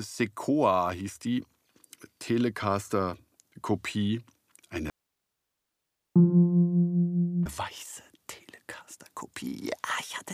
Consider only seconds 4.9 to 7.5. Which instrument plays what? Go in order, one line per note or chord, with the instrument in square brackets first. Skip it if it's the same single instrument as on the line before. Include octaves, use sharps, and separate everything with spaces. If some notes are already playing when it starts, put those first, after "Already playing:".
[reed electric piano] F3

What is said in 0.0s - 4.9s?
Sequoia hieß die, Telecaster-Kopie, eine